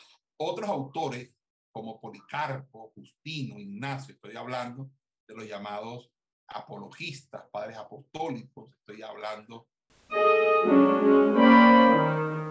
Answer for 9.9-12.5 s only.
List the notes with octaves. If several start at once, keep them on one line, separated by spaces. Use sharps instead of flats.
G#4 A4 D#5
F#3 G#3 C#4 D4
G#3 C#4
A#3 C#4 C5 D5 G5 B5
D#3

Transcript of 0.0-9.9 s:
Otros autores como Policarpo, Justino, Ignacio, estoy hablando de los llamados apologistas, padres apostólicos, estoy hablando